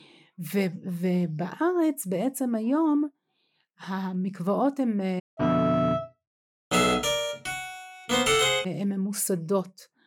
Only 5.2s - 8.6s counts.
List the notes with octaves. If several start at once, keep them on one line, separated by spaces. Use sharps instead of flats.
F2 B2 D3 E5
B1 F#3 G#4 E5 F5
A#4 D5
F#4
A#3 B3 C5
G4 A4 F5 F#5
G#4 C5 F#5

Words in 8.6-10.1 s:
ממוסדות,